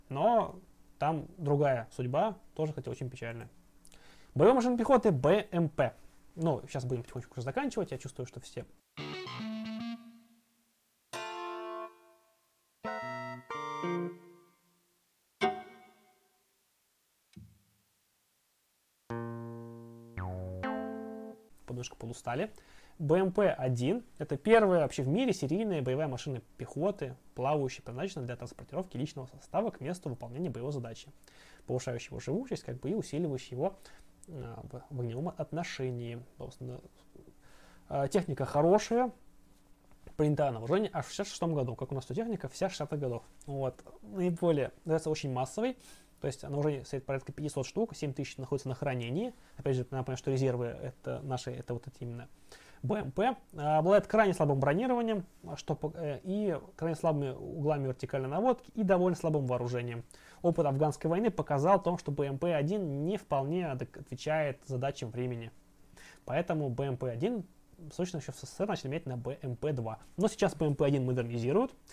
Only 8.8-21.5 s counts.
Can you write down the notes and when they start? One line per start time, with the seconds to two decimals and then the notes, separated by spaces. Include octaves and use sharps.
8.99 D3 F#4
9.13 F#4
9.26 B1 C6
9.39 A3
9.65 A3
9.80 A#3
11.13 A3 F4
12.85 A3 C5 E5 F#5 A#5
13.02 B2
13.50 D3 A#4 A#5 C6 D6
13.83 F3
15.41 D#4 F#4 G4 F5 F#5 C6
19.10 A#2
20.17 F#2
20.63 A3 C4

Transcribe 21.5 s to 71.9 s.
подножка подустали. БМП-1– это первая вообще в мире серийная боевая машина пехоты, плавающая, предназначена для транспортировки личного состава к месту выполнения боевой задачи, повышающей его живучесть как бы, и усиливающей его а, в огневом отношении. А, техника хорошая, принята на вооружение аж в 66 году, как у нас тут техника, вся 60-х годов. Вот. Наиболее, является очень массовой, то есть на вооружении стоит порядка 500 штук, 7 тысяч находится на хранении. Опять же, напомню, что резервы это наши, это вот эти именно БМП. А, обладает крайне слабым бронированием что, э, и крайне слабыми углами вертикальной наводки и довольно слабым вооружением. Опыт афганской войны показал том, что БМП-1 не вполне отвечает задачам времени. Поэтому БМП-1 срочно еще в СССР начали менять на БМП-2. Но сейчас БМП-1 модернизируют,